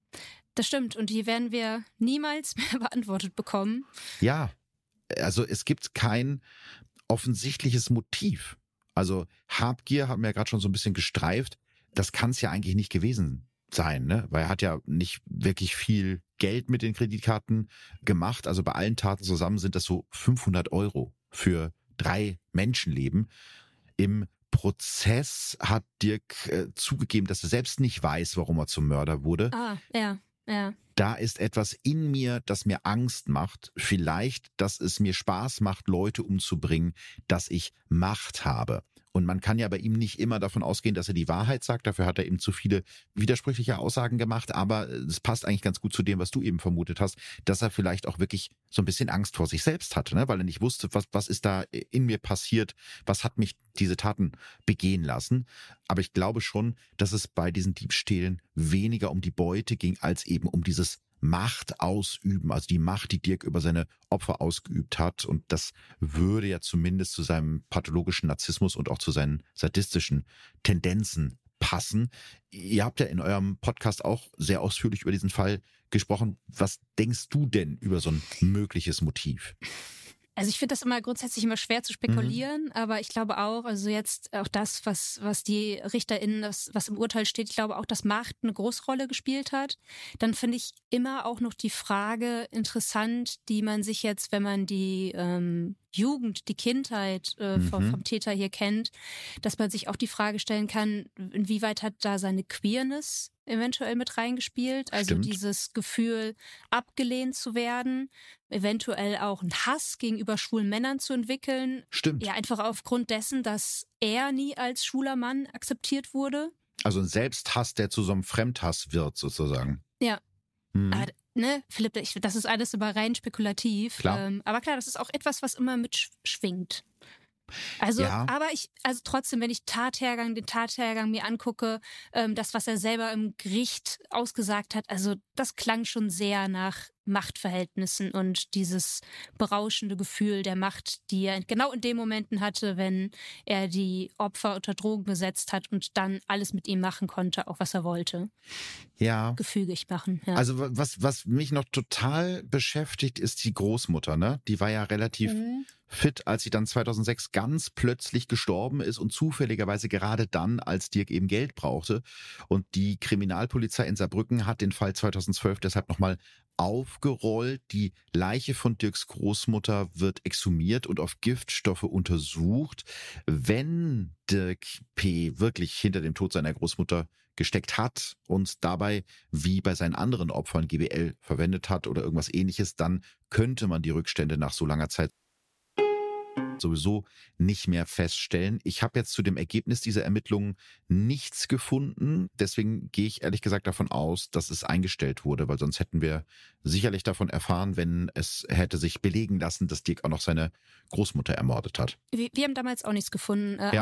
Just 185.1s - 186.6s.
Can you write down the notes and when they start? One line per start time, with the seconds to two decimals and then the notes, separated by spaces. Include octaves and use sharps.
185.78 G#4
186.37 C3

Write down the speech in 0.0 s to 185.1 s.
Das stimmt. Und die werden wir niemals mehr beantwortet bekommen. Ja. Also es gibt kein offensichtliches Motiv. Also Habgier haben wir ja gerade schon so ein bisschen gestreift. Das kann es ja eigentlich nicht gewesen sein, ne? Weil er hat ja nicht wirklich viel Geld mit den Kreditkarten gemacht. Also bei allen Taten zusammen sind das so 500 Euro für drei Menschenleben. Im Prozess hat Dirk äh, zugegeben, dass er selbst nicht weiß, warum er zum Mörder wurde. Ah, ja, ja. Da ist etwas in mir, das mir Angst macht. Vielleicht, dass es mir Spaß macht, Leute umzubringen, dass ich Macht habe. Und man kann ja bei ihm nicht immer davon ausgehen, dass er die Wahrheit sagt. Dafür hat er eben zu viele widersprüchliche Aussagen gemacht. Aber es passt eigentlich ganz gut zu dem, was du eben vermutet hast, dass er vielleicht auch wirklich so ein bisschen Angst vor sich selbst hatte, ne? weil er nicht wusste, was, was ist da in mir passiert, was hat mich diese Taten begehen lassen. Aber ich glaube schon, dass es bei diesen Diebstählen weniger um die Beute ging, als eben um dieses Macht ausüben, also die Macht, die Dirk über seine Opfer ausgeübt hat. Und das würde ja zumindest zu seinem pathologischen Narzissmus und auch zu seinen sadistischen Tendenzen passen. Ihr habt ja in eurem Podcast auch sehr ausführlich über diesen Fall gesprochen. Was denkst du denn über so ein mögliches Motiv? Also ich finde das immer grundsätzlich immer schwer zu spekulieren, mhm. aber ich glaube auch, also jetzt auch das, was, was die RichterInnen, das, was im Urteil steht, ich glaube auch, dass Macht eine Großrolle gespielt hat. Dann finde ich immer auch noch die Frage interessant, die man sich jetzt, wenn man die ähm, Jugend, die Kindheit äh, mhm. vom, vom Täter hier kennt, dass man sich auch die Frage stellen kann, inwieweit hat da seine Queerness eventuell mit reingespielt. Also Stimmt. dieses Gefühl, abgelehnt zu werden, eventuell auch einen Hass gegenüber schwulen Männern zu entwickeln. Stimmt. Ja, einfach aufgrund dessen, dass er nie als schwuler Mann akzeptiert wurde. Also ein Selbsthass, der zu so einem Fremdhass wird, sozusagen. Ja. Mhm. Aber, ne, Philipp, ich, das ist alles immer rein spekulativ. Klar. Ähm, aber klar, das ist auch etwas, was immer mitschwingt. Also, ja. aber ich, also trotzdem, wenn ich Tathergang, den Tathergang mir angucke, ähm, das, was er selber im Gericht ausgesagt hat, also das klang schon sehr nach Machtverhältnissen und dieses berauschende Gefühl der Macht, die er genau in den Momenten hatte, wenn er die Opfer unter Drogen gesetzt hat und dann alles mit ihm machen konnte, auch was er wollte. Ja. Gefügig machen. Ja. Also was, was mich noch total beschäftigt, ist die Großmutter, ne? Die war ja relativ mhm fit, als sie dann 2006 ganz plötzlich gestorben ist und zufälligerweise gerade dann, als Dirk eben Geld brauchte. Und die Kriminalpolizei in Saarbrücken hat den Fall 2012 deshalb nochmal aufgerollt. Die Leiche von Dirks Großmutter wird exhumiert und auf Giftstoffe untersucht. Wenn Dirk P. wirklich hinter dem Tod seiner Großmutter gesteckt hat und dabei, wie bei seinen anderen Opfern, GBL verwendet hat oder irgendwas ähnliches, dann könnte man die Rückstände nach so langer Zeit